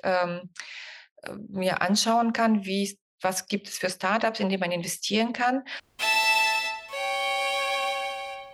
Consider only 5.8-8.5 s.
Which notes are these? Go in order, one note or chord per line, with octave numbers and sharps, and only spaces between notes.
E5 A5
C#5 G5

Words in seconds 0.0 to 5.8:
ähm, äh, mir anschauen kann, wie was gibt es für Startups, in die man investieren kann.